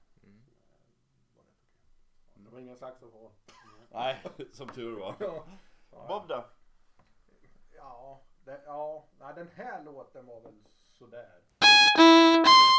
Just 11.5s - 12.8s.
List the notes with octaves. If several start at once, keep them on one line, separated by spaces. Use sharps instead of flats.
G#5
E4
C6